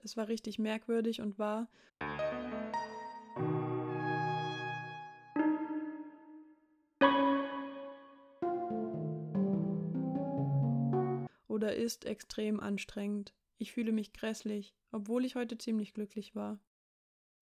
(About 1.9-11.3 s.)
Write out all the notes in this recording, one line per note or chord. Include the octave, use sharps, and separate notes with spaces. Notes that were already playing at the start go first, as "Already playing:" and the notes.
D2
D#5
B3
A3
A#5
B2 D#3
G#5
D4 D#4
C#4 C#5 B5 C#6
F4
A3
D#3
G3
E3
C4
C#4
C#3
A#3
F#4